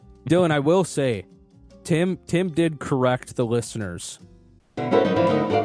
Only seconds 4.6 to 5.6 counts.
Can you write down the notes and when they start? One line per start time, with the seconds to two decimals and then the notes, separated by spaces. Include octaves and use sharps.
4.77 B2 D3 E4
4.91 C#4 E4 F#4 A4 A#4 C5
5.05 F#3 D#4
5.16 E3 F3 D4 E4
5.28 D2 D3 A3 D#4 A#4 D#5
5.50 F#4 A4 A#4 D5 F5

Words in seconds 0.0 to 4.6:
Dylan, I will say, Tim Tim did correct the listeners,